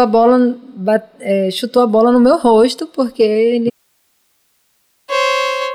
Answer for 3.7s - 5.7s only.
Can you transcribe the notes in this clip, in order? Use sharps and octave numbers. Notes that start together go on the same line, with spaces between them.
C5 C#5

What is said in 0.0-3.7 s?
a bola, bat, é, chutou a bola no meu rosto, porque ele